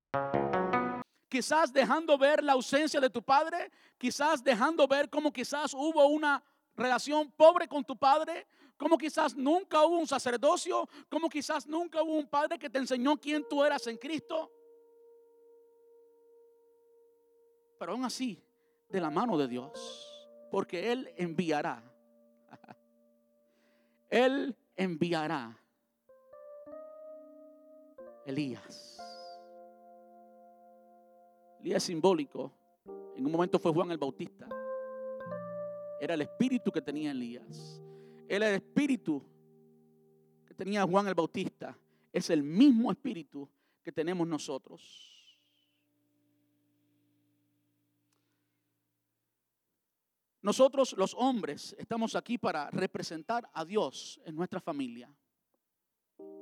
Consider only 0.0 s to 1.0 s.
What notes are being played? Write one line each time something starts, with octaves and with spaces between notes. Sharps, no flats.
C#3
C#2
F#3
B3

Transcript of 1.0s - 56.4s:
quizás dejando ver la ausencia de tu padre, quizás dejando ver cómo quizás hubo una relación pobre con tu padre, como quizás nunca hubo un sacerdocio, como quizás nunca hubo un padre que te enseñó quién tú eras en Cristo. Pero aún así, de la mano de Dios, porque Él enviará. Él enviará Elías. Elías simbólico. En un momento fue Juan el Bautista. Era el espíritu que tenía Elías. Era el espíritu que tenía Juan el Bautista. Es el mismo espíritu que tenemos nosotros. Nosotros los hombres estamos aquí para representar a Dios en nuestra familia.